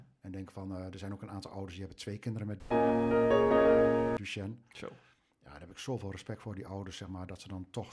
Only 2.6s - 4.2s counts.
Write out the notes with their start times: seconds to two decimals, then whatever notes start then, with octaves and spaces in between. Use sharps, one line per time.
2.70 A#2 A#3 C#4 D#5 G#5
3.11 A#4 D#5
3.30 G#4 C#5
3.50 A#2 A#3 C#4 D#5
3.58 C#5
3.65 A#4 D#5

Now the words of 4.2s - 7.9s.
Duchenne. Zo. Ja, daar heb ik zoveel respect voor die ouders, zeg maar, dat ze dan toch